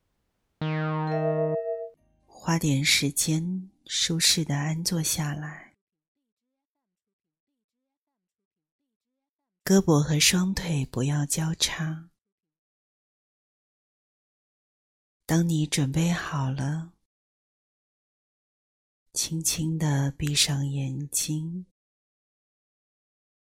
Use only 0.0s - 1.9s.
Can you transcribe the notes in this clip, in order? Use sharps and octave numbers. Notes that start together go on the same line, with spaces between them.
D#3
A#4 E5